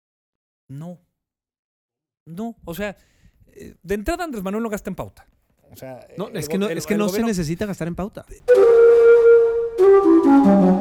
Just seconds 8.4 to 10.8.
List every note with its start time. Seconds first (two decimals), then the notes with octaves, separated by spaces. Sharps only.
8.49 B4
8.56 G4
8.63 A#4
9.79 F#4
9.84 G4
10.04 E4
10.24 C#4
10.44 G3
10.59 F#3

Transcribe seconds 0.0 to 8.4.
No. No. O sea, eh, de entrada Andrés Manuel no gasta en pauta. O sea, no, es que no, es que no se necesita gastar en pauta.